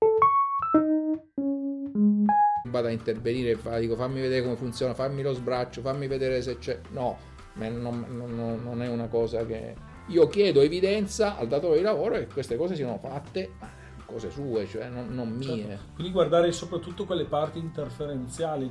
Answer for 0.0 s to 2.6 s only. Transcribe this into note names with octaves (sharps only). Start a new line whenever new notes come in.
A4
C#6
E6
D#4
C#4
G#3
G#5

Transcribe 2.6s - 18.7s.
vado a intervenire e dico fammi vedere come funziona, fammi lo sbraccio, fammi vedere se c'è. No, non, non, non è una cosa che io chiedo evidenza al datore di lavoro che queste cose siano fatte cose sue, cioè non, non mie. Certo. Quindi guardare soprattutto quelle parti interferenziali,